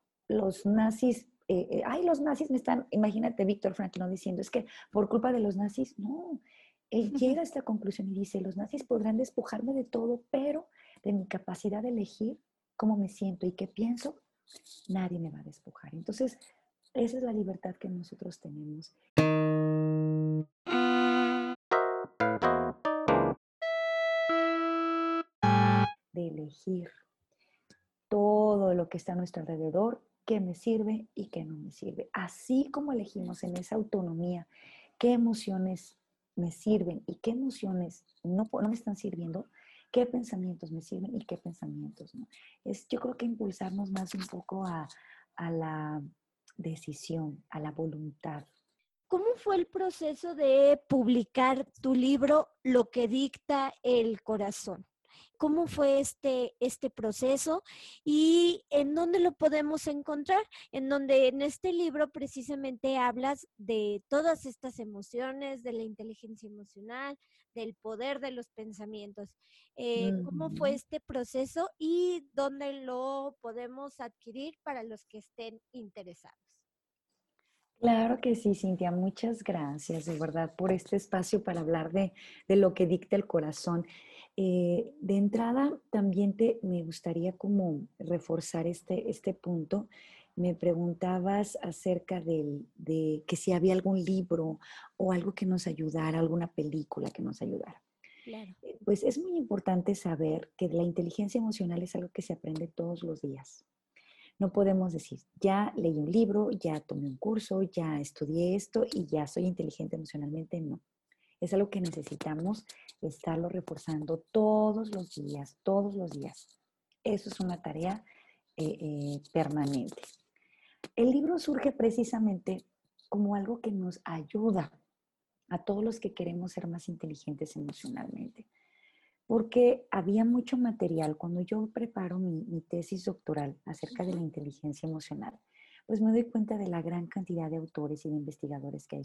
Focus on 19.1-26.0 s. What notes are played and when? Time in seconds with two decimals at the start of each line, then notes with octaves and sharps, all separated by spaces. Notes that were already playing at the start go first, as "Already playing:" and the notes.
19.18 D#3
20.67 B3 F4
21.71 F#4 A#4 C5 D#5 E5
22.20 A2 B4 F5
22.42 E2 A#3 E4 F#4 C5 D#5
22.85 D#4 D5
23.08 C#2 E3 G#3 A#3 D4 C5
23.63 E5
24.29 E4
25.43 A2 G3 G#5